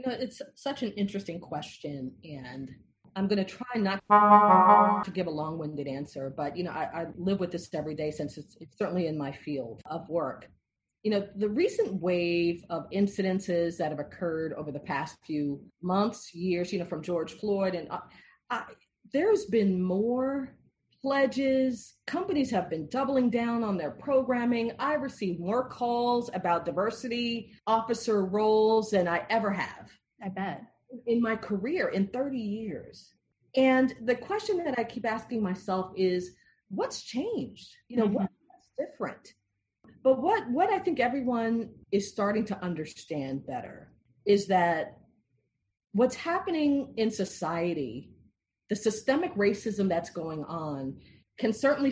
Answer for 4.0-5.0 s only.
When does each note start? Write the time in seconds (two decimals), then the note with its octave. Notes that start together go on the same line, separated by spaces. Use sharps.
4.11 G#3
4.30 G#3
4.49 F#3
4.68 G#3